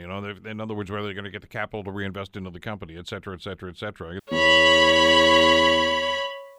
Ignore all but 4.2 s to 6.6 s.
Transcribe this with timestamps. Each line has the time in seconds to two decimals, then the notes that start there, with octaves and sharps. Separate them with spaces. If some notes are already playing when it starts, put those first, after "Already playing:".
4.31 E2 C#5 B5